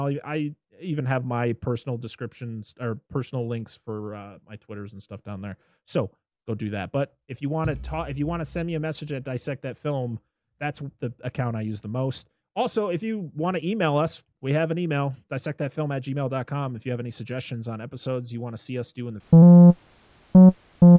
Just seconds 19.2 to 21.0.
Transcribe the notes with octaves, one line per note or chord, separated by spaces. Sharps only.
E3
F3
F#3
F3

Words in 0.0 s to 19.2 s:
I'll, I even have my personal descriptions or personal links for uh, my Twitters and stuff down there. So go do that. But if you want to talk, if you want to send me a message at dissect that film, that's the account I use the most. Also, if you want to email us, we have an email, dissectthatfilm at gmail.com. If you have any suggestions on episodes you want to see us do in the